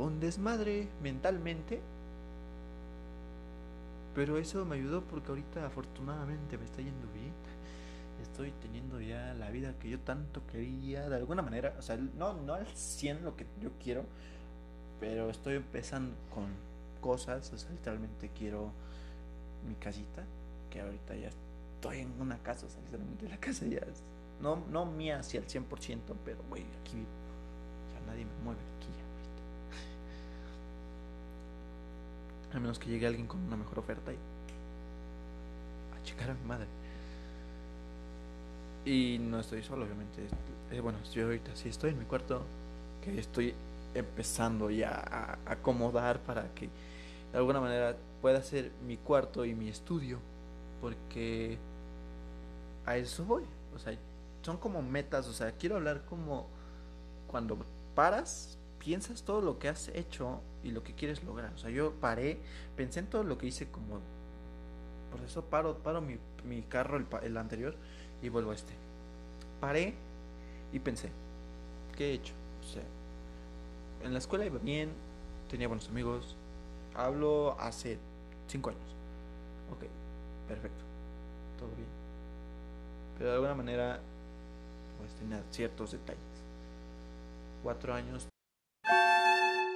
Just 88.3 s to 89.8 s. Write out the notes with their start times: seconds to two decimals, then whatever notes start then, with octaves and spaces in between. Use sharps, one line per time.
88.87 F#4 F5 A5 G6